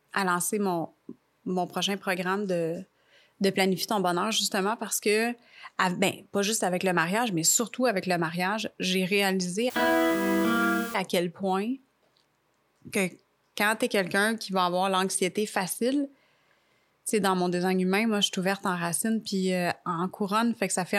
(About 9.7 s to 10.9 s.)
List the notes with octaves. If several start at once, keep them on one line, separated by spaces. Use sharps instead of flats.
B3 E4
G3
A#3